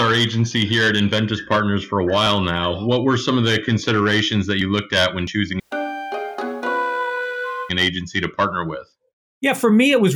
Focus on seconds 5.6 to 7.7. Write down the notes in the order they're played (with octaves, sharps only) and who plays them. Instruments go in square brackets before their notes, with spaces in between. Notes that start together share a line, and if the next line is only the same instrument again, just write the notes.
[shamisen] D4 [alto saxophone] G5
[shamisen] G#4 D#5 [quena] F5
[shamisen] B3 E4 G#4 [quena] C#5
[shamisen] F3 C#4 [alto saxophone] B4 [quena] B5
[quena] C6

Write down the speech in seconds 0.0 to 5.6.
our agency here at Enventys Partners for a while now. What were some of the considerations that you looked at when choosing